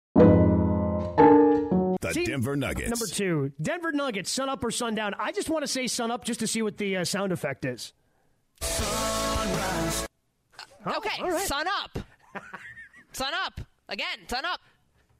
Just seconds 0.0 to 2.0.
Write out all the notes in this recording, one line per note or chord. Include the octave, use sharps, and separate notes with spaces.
F2 G#2 B4
D4 A4 A#4 G#5 A5
F#3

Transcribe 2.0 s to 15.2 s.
The See, Denver Nuggets. Number two, Denver Nuggets, sun up or sundown. I just want to say sun up just to see what the uh, sound effect is. Sunrise. Oh, okay, right. sun up. sun up. Again, sun up.